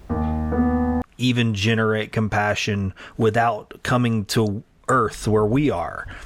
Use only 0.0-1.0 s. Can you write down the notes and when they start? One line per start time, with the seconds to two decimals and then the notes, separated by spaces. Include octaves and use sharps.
0.09 D#2
0.52 B3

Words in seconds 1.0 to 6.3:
even generate compassion without coming to earth where we are